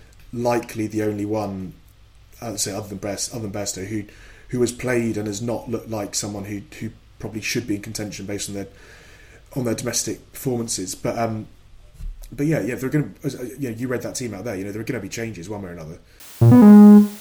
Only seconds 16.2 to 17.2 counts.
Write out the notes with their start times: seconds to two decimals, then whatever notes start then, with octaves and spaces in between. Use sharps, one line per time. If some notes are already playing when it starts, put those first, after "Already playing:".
16.41 A#2
16.51 B3
16.62 G#3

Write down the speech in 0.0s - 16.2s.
likely the only one, say, other than Best, other than Bairstow, who who has played and has not looked like someone who who probably should be in contention based on their on their domestic performances. But um, but yeah, yeah, they're going to. You know, you read that team out there. You know, there are going to be changes one way or another